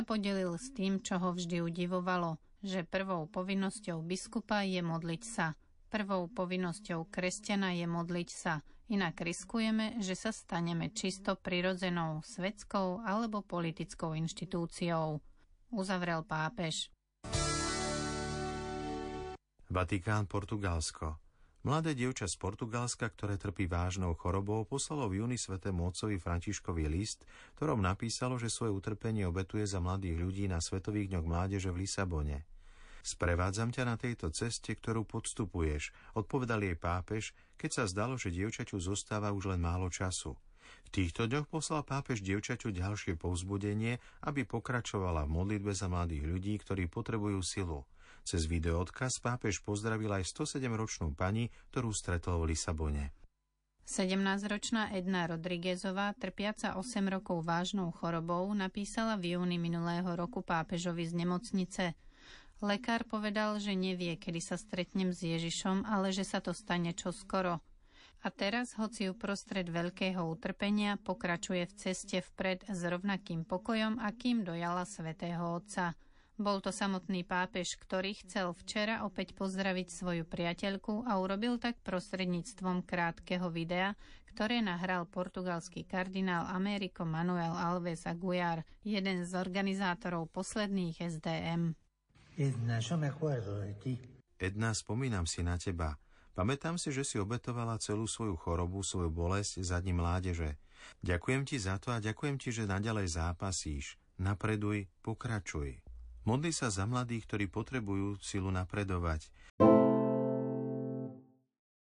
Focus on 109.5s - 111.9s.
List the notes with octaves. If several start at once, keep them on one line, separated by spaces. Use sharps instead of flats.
C3 A3 E4 C5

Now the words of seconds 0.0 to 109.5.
podelil s tým, čo ho vždy udivovalo, že prvou povinnosťou biskupa je modliť sa. Prvou povinnosťou kresťana je modliť sa, inak riskujeme, že sa staneme čisto prirodzenou svetskou alebo politickou inštitúciou. Uzavrel pápež. Vatikán, Portugalsko. Mladé dievča z Portugalska, ktoré trpí vážnou chorobou, poslalo v júni svetému otcovi Františkovi list, ktorom napísalo, že svoje utrpenie obetuje za mladých ľudí na Svetových dňoch mládeže v Lisabone. Sprevádzam ťa na tejto ceste, ktorú podstupuješ, odpovedal jej pápež, keď sa zdalo, že dievčaťu zostáva už len málo času. V týchto dňoch poslal pápež dievčaťu ďalšie povzbudenie, aby pokračovala v modlitbe za mladých ľudí, ktorí potrebujú silu. Cez videoodkaz pápež pozdravil aj 107-ročnú pani, ktorú stretol v Lisabone. 17-ročná Edna Rodriguezová, trpiaca 8 rokov vážnou chorobou, napísala v júni minulého roku pápežovi z nemocnice. Lekár povedal, že nevie, kedy sa stretnem s Ježišom, ale že sa to stane čoskoro. A teraz, hoci uprostred veľkého utrpenia, pokračuje v ceste vpred s rovnakým pokojom, akým dojala svätého Otca– bol to samotný pápež, ktorý chcel včera opäť pozdraviť svoju priateľku a urobil tak prostredníctvom krátkeho videa, ktoré nahral portugalský kardinál Americo Manuel Alves Aguiar, jeden z organizátorov posledných SDM. Edna, spomínam si na teba. Pamätám si, že si obetovala celú svoju chorobu, svoju bolesť za dní mládeže. Ďakujem ti za to a ďakujem ti, že naďalej zápasíš. Napreduj, pokračuj. Modli sa za mladých, ktorí potrebujú silu napredovať.